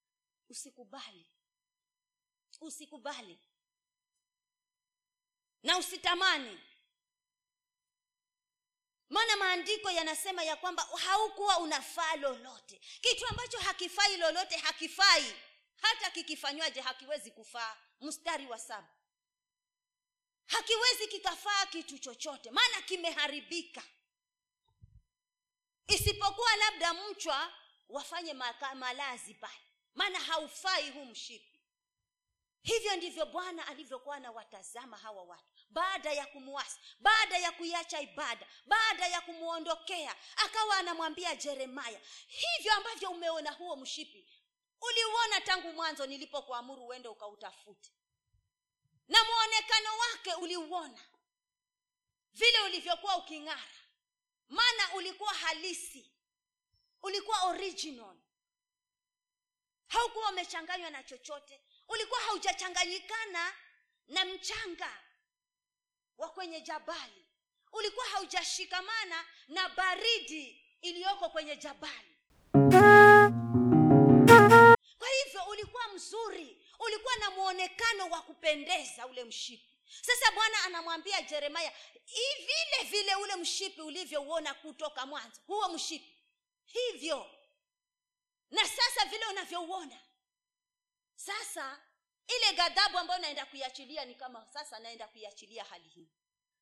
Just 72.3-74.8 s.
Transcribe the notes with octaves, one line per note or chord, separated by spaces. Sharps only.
C#3
B2
F#4
A#2 G#4
B2
D#3
C#3
B2
A#2 A#4
G#4
A#4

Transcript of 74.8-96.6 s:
kwa hivyo ulikuwa mzuri ulikuwa na mwonekano wa kupendeza ule mshipi. Sasa bwana anamwambia jeremaya vile vile ule mshipi ulivyouona kutoka mwanzo huo mshipi hivyo. Na sasa vile unavyouona sasa ile ghadhabu ambayo naenda kuiachilia ni kama sasa naenda kuiachilia hali hii.